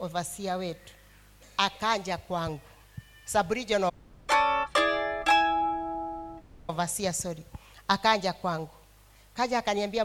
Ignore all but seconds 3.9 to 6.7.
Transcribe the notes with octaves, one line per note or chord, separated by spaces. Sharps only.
C#4 F#4 A4 D5
E4 G#4 D5
E4 G#5 E6